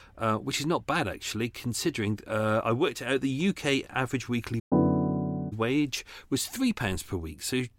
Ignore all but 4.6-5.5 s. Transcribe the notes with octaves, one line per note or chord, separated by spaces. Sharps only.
F#2 D3 F#3 B3 E4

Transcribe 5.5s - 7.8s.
wage was £3 per week. So